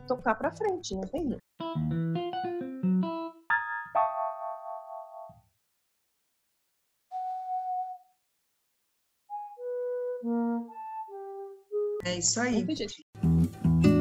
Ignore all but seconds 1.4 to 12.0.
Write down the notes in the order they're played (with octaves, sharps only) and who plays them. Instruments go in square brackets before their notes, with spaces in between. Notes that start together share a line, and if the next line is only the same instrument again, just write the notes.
[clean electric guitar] E4
D#2
E3
F4
F#5
F4
C4
F#3
E4
[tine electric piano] A#5 D#6 F6 G#6 A6
E5 F5 G5 A5 C#6 D#6
[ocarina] F#5
[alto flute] G#5
B4
A#3
A5
G4
G#4